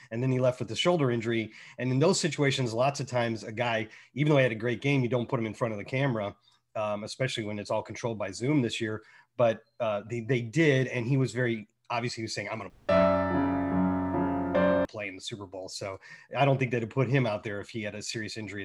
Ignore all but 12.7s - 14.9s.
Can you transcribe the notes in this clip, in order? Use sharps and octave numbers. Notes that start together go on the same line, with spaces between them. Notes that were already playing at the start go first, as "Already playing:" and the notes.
F#2 D5 E5
C#3 F3
F#2
C#3 F3
F#2 C5 D5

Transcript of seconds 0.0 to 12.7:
and then he left with the shoulder injury. And in those situations, lots of times a guy, even though he had a great game, you don't put him in front of the camera. Um, especially when it's all controlled by Zoom this year. But uh, they, they did, and he was very obviously he was saying I'm going